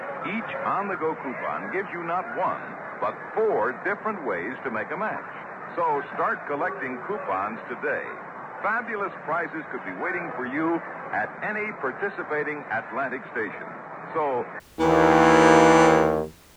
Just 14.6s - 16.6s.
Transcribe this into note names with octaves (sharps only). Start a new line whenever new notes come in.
D#2 E3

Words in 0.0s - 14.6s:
Each on the go coupon gives you not one, but four different ways to make a match. So start collecting coupons today. Fabulous prizes could be waiting for you at any participating Atlantic station. So